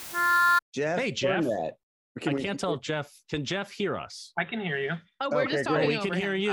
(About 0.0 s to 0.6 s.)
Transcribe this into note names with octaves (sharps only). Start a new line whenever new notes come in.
F4